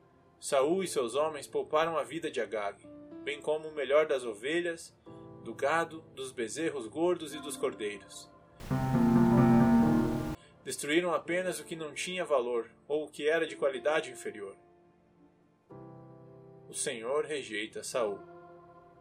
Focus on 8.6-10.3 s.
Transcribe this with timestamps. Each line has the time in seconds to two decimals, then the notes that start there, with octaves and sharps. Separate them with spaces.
8.71 C3
8.93 C3 F3 A#3
9.16 C3 F3
9.31 G3
9.38 C3 F3
9.60 C3
9.82 A#2 D#3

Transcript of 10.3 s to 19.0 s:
Destruíram apenas o que não tinha valor ou o que era de qualidade inferior. O Senhor rejeita Saul.